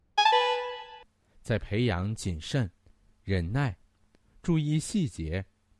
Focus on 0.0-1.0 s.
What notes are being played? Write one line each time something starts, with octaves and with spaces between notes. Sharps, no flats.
G#5
A5
B4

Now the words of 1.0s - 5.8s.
在培养谨慎、忍耐、注意细节、